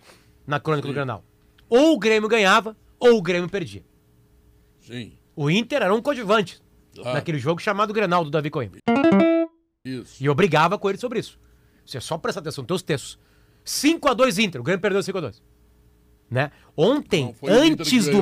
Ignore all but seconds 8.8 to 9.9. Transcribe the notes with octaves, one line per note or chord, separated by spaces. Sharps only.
A#3
C#4
E4
G3
E4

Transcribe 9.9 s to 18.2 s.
Isso. E eu brigava com ele sobre isso. Você é só prestar atenção nos teus textos. 5x2 Inter, o Grêmio perdeu 5x2. Né? Ontem, Não, antes do.